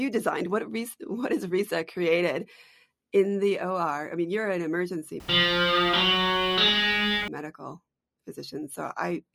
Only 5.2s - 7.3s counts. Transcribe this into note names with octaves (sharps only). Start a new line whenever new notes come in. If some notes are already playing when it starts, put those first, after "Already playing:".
F3
F#3
G#3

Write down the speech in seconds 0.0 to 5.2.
you designed? What, what has Risa created in the OR? I mean, you're an emergency